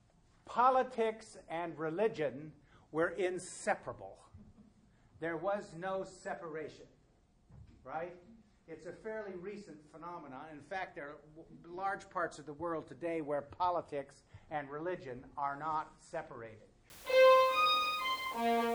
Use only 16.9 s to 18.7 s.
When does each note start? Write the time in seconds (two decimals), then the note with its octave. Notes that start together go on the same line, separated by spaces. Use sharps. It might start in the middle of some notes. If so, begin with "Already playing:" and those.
17.09 C5
17.53 D#6
18.01 C6
18.36 A#3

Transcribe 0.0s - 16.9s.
Politics and religion were inseparable. There was no separation, right? It's a fairly recent phenomenon. In fact, there are large parts of the world today where politics and religion are not separated.